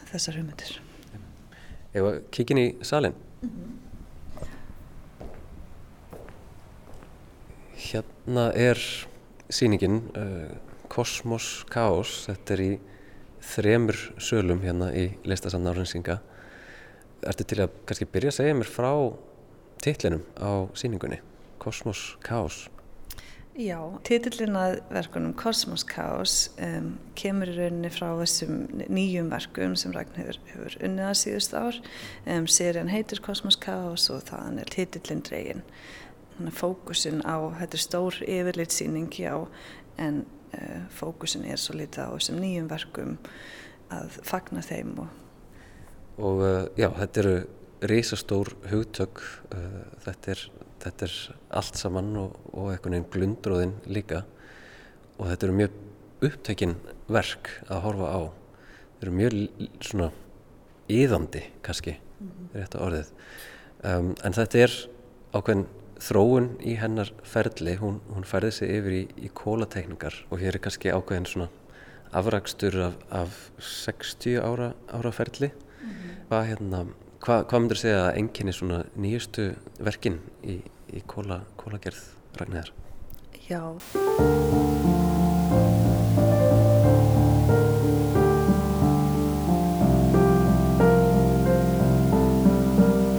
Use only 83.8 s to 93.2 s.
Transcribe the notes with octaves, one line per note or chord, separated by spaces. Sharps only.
G4
A4
D2 A#4
D2
F3
F3
A1 C5
A1
A1 D5
D5
C5
A1
D5
D2 C5
D2
D2 A#4
D3
D2 G4
G3
D2
D3
F3
C2
F3 G4
C2
F3 A#4
C2
F3 C5
C2
C2 A4
G3
G3 A#4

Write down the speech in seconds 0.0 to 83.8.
þessar hugmyndir. Eða kíkin í salin mm -hmm. Hérna er síningin uh, Kosmos Kaos þetta er í þremur sölum hérna í listasann árinsinga Ertu til að kannski byrja að segja mér frá titlinum á síningunni, Kosmos Kaos. Já, titillin að verkunum Kosmos Kaos um, kemur í rauninni frá þessum nýjum verkum sem Ragn hefur, hefur unnið að síðust ár. Um, Serien heitir Kosmos Kaos og þann er titillin dregin. Að fókusin á, þetta er stór yfirlitsýning, já, en uh, fókusin er svo litið á þessum nýjum verkum að fagna þeim. Og, og uh, já, þetta eru risastór hugtök uh, þetta, er, þetta er allt saman og, og einhvern veginn glundróðin líka og þetta eru mjög upptökin verk að horfa á þetta eru mjög svona íðandi kannski mm -hmm. rétt á orðið um, en þetta er ákveðin þróun í hennar ferli hún, hún færði sig yfir í, í kólatekningar og hér er kannski ákveðin svona afrakstur af, af 60 ára, ára ferli mm -hmm. hvað hérna Hva, hvað myndur segja að enginni svona nýjustu verkin í, í kóla, kólagerð Ragnæðar? Já,